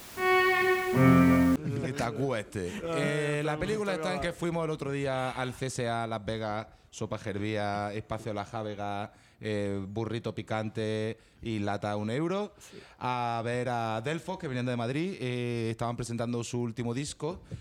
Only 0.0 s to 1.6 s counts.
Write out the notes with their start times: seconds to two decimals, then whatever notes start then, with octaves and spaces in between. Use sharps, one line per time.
0.20 F#4
0.95 F2 C3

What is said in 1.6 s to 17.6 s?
Tacú este. Eh, la película está en que fuimos el otro día al CSA Las Vegas, Sopa Gervía, Espacio La Jávega, eh, Burrito Picante y Lata a un euro, a ver a Delfos, que venían de Madrid. eh, estaban presentando su último disco,